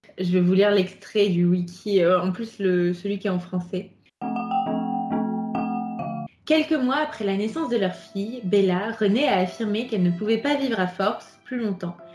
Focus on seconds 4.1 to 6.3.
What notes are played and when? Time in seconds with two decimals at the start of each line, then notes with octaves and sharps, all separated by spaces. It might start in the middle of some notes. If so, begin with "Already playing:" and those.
4.21 F3 A3 C4 F#5
4.36 F#5
4.51 G5
4.66 F3 A3 C4
5.10 F3 A3 C4
5.55 F3 A3 C4 F#5
5.99 D3 F3 A3 F5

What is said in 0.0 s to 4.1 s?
je vais vous lire l'extrait du wiki, euh, en plus celui qui est en français.